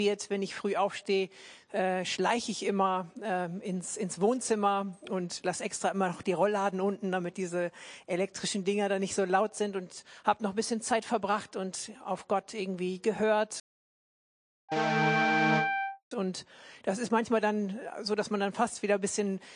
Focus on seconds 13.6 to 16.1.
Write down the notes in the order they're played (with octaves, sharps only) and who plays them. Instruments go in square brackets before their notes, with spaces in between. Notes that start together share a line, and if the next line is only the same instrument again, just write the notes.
[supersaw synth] D#3 A3 [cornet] G5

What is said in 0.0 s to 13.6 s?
wird, wenn ich früh aufstehe, äh, schleiche ich immer äh, ins, ins Wohnzimmer und lass extra immer noch die Rollladen unten, damit diese elektrischen Dinger da nicht so laut sind und habe noch ein bisschen Zeit verbracht und auf Gott irgendwie gehört.